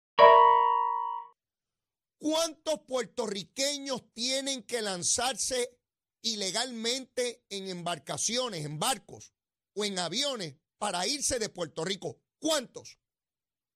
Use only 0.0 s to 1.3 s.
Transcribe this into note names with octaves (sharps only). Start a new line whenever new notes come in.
A#4 D5 E5 A#5 B5 C#6